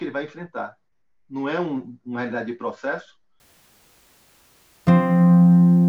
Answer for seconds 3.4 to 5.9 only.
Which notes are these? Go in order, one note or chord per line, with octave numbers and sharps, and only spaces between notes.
F3 C4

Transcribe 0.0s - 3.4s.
ele vai enfrentar. Não é um, uma realidade de processo,